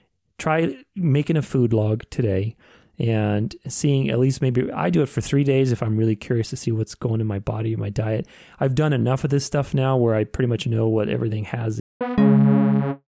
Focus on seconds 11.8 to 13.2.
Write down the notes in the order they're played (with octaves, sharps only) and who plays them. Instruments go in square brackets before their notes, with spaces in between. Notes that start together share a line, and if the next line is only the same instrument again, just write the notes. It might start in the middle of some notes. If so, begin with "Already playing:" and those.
[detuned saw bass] B3
[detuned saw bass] C#3 [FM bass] G#3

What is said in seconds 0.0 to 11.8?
try making a food log today and seeing at least maybe I do it for three days if I'm really curious to see what's going in my body, my diet. I've done enough of this stuff now where I pretty much know what everything has